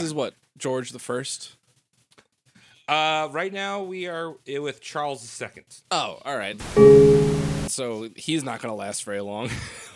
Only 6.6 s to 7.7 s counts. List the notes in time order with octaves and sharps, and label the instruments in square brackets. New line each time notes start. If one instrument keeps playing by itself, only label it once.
[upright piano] D#2 C#3 G#3 [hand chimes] G#4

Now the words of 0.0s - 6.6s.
Yeah. is what George the First. Uh, right now we are with Charles II. Oh, all right.